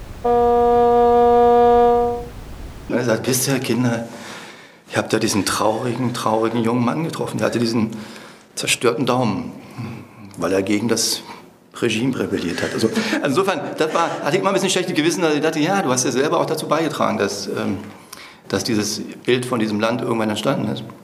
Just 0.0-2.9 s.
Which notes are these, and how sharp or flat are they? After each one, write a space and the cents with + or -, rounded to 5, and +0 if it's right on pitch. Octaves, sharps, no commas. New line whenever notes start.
A#3 +45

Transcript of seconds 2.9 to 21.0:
Er sagt, wisst ihr, Kinder, ich habe da diesen traurigen, traurigen jungen Mann getroffen. Der hatte diesen zerstörten Daumen, weil er gegen das Regime rebelliert hat. Also insofern, das war, hatte ich immer ein bisschen schlechtes Gewissen, dass ich dachte, ja, du hast ja selber auch dazu beigetragen, dass, ähm, dass dieses Bild von diesem Land irgendwann entstanden ist.